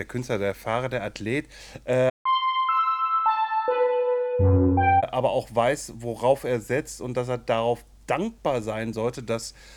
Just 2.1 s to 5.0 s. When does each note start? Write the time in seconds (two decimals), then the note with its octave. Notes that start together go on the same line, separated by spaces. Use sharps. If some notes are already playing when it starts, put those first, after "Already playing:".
2.25 C6
2.69 E6
3.26 A5
3.68 B4
4.39 F#2
4.77 G5